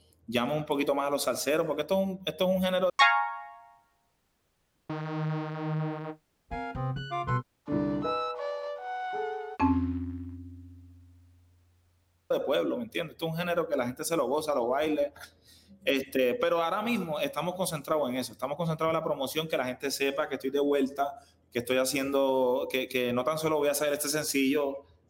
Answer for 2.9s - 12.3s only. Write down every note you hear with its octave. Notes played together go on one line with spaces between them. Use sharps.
F5 G#5 A#5 C#6
D#3
C4 A#4 F5 G#5
C3 B3 C4
C#3 F#6
F4 F5 D6
B2 G3 A4 B4 C6
C2 D3 D5
B4 D#5 G#5 E6
D5
F#5
G#4 A4
F2 C4 C#4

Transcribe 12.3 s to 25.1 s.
de pueblo, ¿me entiendes? Esto es un género que la gente se lo goza, lo baile. Este, pero ahora mismo estamos concentrados en eso, estamos concentrados en la promoción, que la gente sepa que estoy de vuelta, que estoy haciendo, que, que no tan solo voy a hacer este sencillo,